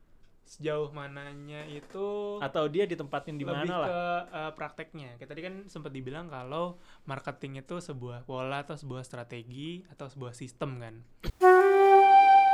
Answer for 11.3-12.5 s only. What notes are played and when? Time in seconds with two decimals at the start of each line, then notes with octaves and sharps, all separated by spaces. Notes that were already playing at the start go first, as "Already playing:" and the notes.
11.41 F#4
11.61 G4 G5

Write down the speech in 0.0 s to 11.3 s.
Sejauh mananya itu Atau dia ditempatin di mana lah? ke uh, prakteknya. Kayak tadi kan sempat dibilang kalau marketing itu sebuah pola atau sebuah strategi atau sebuah sistem kan.